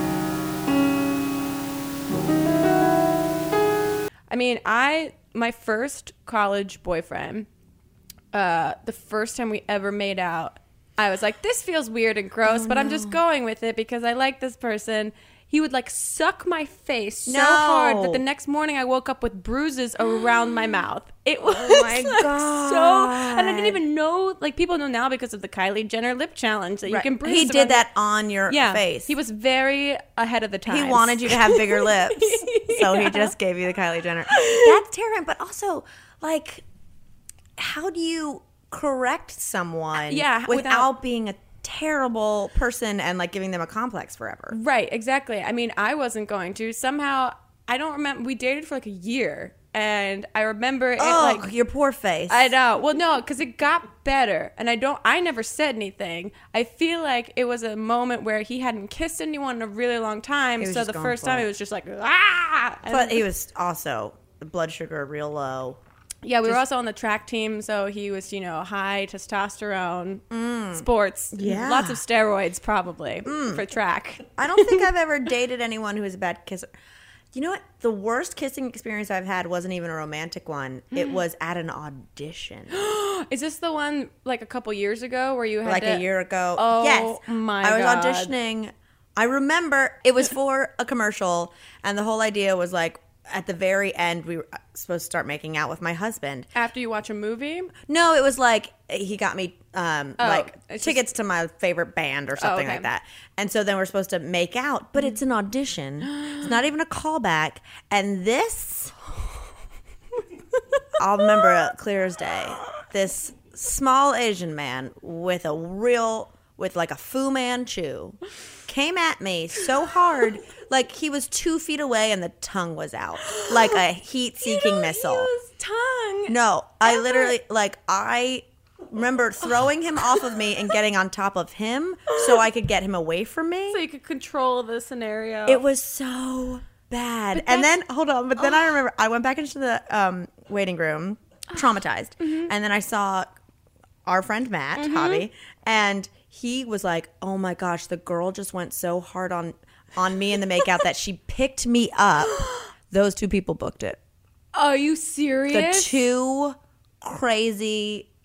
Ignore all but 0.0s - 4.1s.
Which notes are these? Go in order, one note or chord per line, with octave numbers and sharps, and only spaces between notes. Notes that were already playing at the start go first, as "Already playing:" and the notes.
Already playing: D#2 C#3 F#3 D#4
C#4
D#2 D#3 F#3
D#4
E4
F#4
E4
G#4